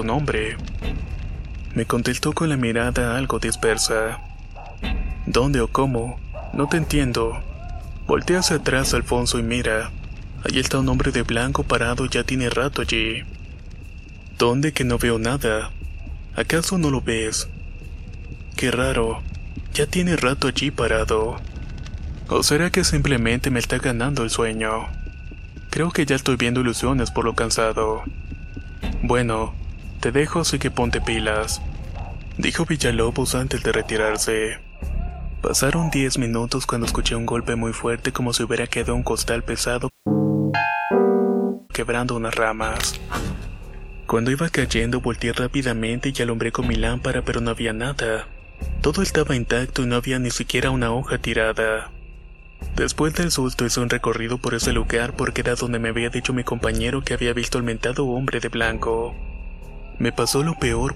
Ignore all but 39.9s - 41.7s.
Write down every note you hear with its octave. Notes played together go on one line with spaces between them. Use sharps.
G#2 D3
F5 G#5 A5 F6 G6
G3 A#3 B3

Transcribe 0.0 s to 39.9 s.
un hombre. Me contestó con la mirada algo dispersa. ¿Dónde o cómo? No te entiendo. Voltea hacia atrás, Alfonso, y mira. Allí está un hombre de blanco parado ya tiene rato allí. ¿Dónde que no veo nada? ¿Acaso no lo ves? Qué raro. Ya tiene rato allí parado. ¿O será que simplemente me está ganando el sueño? Creo que ya estoy viendo ilusiones por lo cansado. Bueno, te dejo así que ponte pilas, dijo Villalobos antes de retirarse. Pasaron diez minutos cuando escuché un golpe muy fuerte como si hubiera quedado un costal pesado